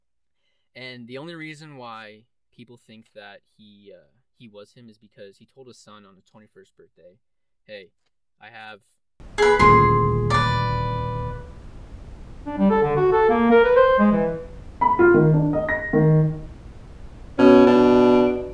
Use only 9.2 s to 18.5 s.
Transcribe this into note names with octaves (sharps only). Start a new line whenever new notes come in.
G#4 B4
D#1 D2 A#2 G#4 C6
B4 D5
D4
G3
A4
D3
F#4
A4
A#3
A#4
B4
C5
G#3
E3
B5
F4
D#3
D4
D#5
A#6
D#3
B2 C#4
B2 D4